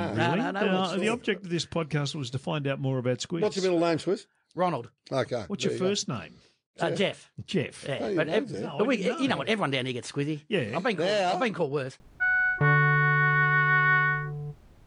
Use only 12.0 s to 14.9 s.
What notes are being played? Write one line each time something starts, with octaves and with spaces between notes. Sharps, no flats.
F#5
D3 F#4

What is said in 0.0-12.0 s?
No. really. No, no, no, Uh, what's- the object of this podcast was to find out more about Squiz. What's your middle name, Squiz? Ronald. Okay. What's your you go. first name? Uh, Jeff. Jeff. Yeah, you but, know ev- that. No, but we, I you know know. what? Everyone down here gets squizzy. Yeah. I've been called, Yeah. I've been called worse.